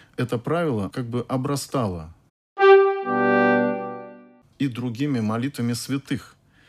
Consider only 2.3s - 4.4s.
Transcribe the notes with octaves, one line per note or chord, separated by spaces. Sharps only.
G4
B2 G3 B3 D4 G4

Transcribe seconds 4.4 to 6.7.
и другими молитвами святых.